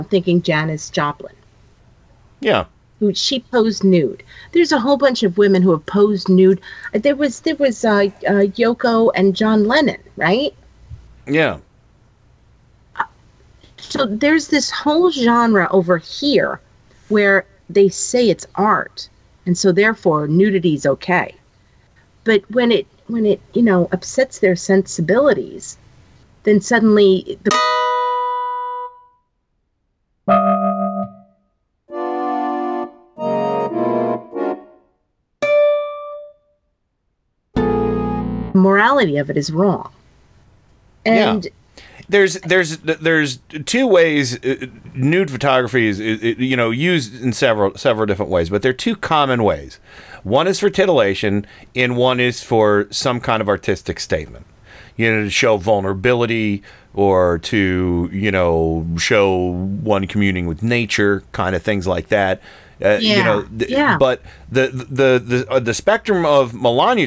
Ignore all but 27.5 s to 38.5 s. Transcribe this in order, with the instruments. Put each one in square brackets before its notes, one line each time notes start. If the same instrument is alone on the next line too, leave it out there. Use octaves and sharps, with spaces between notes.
[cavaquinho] B4 D#5
[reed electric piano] G3 D5 E5 F5 D#6
[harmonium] B3 D4 F4 D5
C#3 F#3 G#3 A#3 D#5 A#5
B2 G#3 A#3 E4 F4
G#3 C#4 D4 F4 F#4 A#4
[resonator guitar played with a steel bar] D5
[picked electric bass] A#1 F3 [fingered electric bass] G#3 B3 [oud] F4 A4 [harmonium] G#4